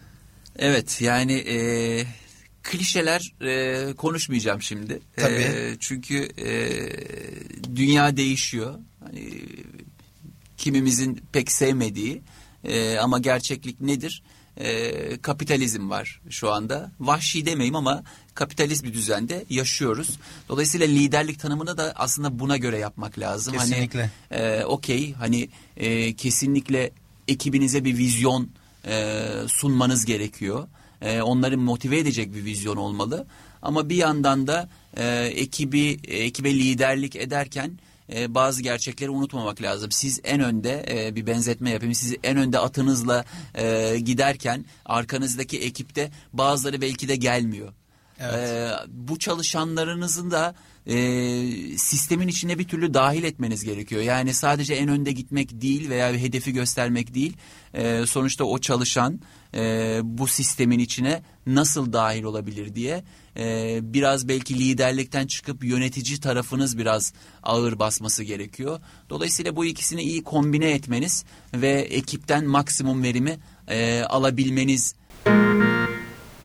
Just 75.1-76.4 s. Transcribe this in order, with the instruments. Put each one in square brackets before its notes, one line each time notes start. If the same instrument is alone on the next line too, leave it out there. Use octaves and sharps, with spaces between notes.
[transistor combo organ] A#2 F3 A#3 F4 A#4 [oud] G#3
[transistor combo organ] A#2 F3 A#3 F4 A#4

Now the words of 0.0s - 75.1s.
Evet yani e, klişeler e, konuşmayacağım şimdi. Tabii. E, çünkü e, dünya değişiyor. Hani, kimimizin pek sevmediği e, ama gerçeklik nedir? E, kapitalizm var şu anda. Vahşi demeyeyim ama kapitalist bir düzende yaşıyoruz. Dolayısıyla liderlik tanımını da aslında buna göre yapmak lazım. Kesinlikle. Hani e, okey hani e, kesinlikle ekibinize bir vizyon e, sunmanız gerekiyor. E, onları motive edecek bir vizyon olmalı. Ama bir yandan da e, ekibi ekibe liderlik ederken e, bazı gerçekleri unutmamak lazım. Siz en önde e, bir benzetme yapayım. Siz en önde atınızla e, giderken arkanızdaki ekipte bazıları belki de gelmiyor. Evet. E, bu çalışanlarınızın da e, sistemin içine bir türlü dahil etmeniz gerekiyor. Yani sadece en önde gitmek değil veya bir hedefi göstermek değil. E, sonuçta o çalışan e, bu sistemin içine nasıl dahil olabilir diye e, biraz belki liderlikten çıkıp yönetici tarafınız biraz ağır basması gerekiyor. Dolayısıyla bu ikisini iyi kombine etmeniz ve ekipten maksimum verimi e, alabilmeniz